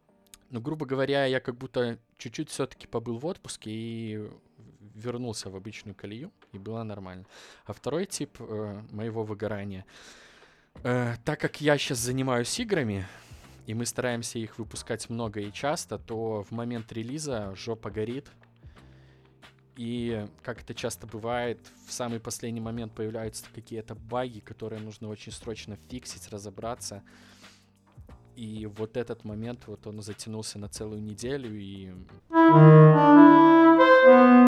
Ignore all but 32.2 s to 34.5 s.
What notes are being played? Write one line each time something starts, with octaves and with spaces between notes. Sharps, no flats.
E4
D#3
D4
E4
C5
B3